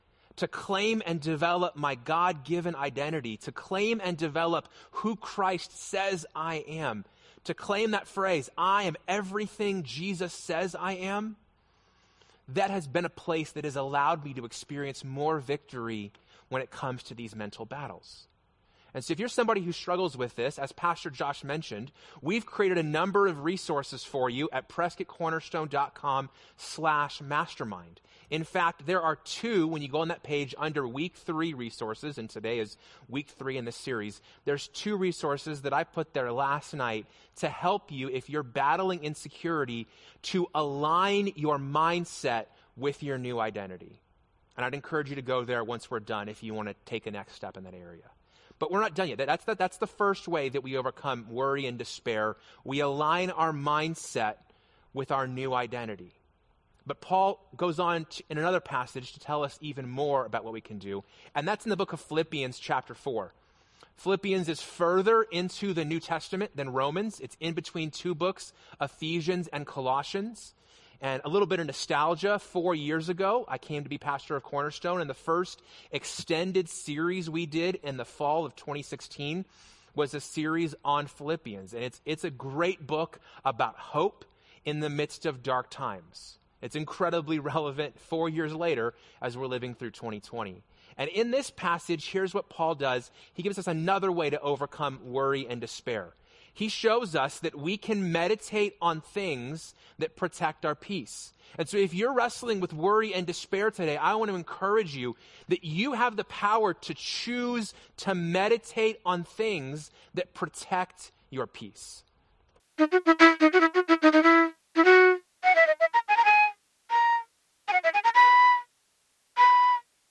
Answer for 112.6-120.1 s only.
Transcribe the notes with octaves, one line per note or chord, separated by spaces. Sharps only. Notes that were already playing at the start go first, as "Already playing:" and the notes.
D#4
F#4
E4
E4
D#4
F#4
E4
F#4
E4
D#4
D#4
E4
E4
F#4
F#5
E5
D#5
E5
A#5
G#5
A#5
G#5
A#5
G#5
F#5
E5
G#5
A#5
B5
B5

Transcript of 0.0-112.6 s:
to claim and develop my God given identity, to claim and develop who Christ says I am, to claim that phrase, I am everything Jesus says I am, that has been a place that has allowed me to experience more victory when it comes to these mental battles. And so if you're somebody who struggles with this, as Pastor Josh mentioned, we've created a number of resources for you at prescottcornerstone.com slash mastermind. In fact, there are two, when you go on that page under week three resources, and today is week three in this series, there's two resources that I put there last night to help you if you're battling insecurity to align your mindset with your new identity. And I'd encourage you to go there once we're done if you want to take a next step in that area. But we're not done yet. That's the, that's the first way that we overcome worry and despair. We align our mindset with our new identity. But Paul goes on to, in another passage to tell us even more about what we can do, and that's in the book of Philippians, chapter 4. Philippians is further into the New Testament than Romans. It's in between two books, Ephesians and Colossians. And a little bit of nostalgia. Four years ago, I came to be pastor of Cornerstone, and the first extended series we did in the fall of 2016 was a series on Philippians. And it's, it's a great book about hope in the midst of dark times. It's incredibly relevant four years later as we're living through 2020. And in this passage, here's what Paul does. He gives us another way to overcome worry and despair he shows us that we can meditate on things that protect our peace. And so if you're wrestling with worry and despair today, I want to encourage you that you have the power to choose to meditate on things that protect your peace.